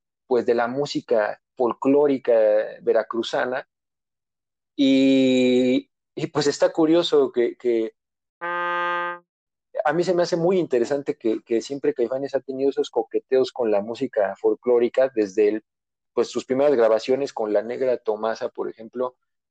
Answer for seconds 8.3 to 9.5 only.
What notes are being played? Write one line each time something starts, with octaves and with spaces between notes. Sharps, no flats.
F3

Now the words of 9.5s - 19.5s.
a mí se me hace muy interesante que, siempre Caifanes ha tenido esos coqueteos con la música folclórica desde pues sus primeras grabaciones con La Negra Tomasa, por ejemplo,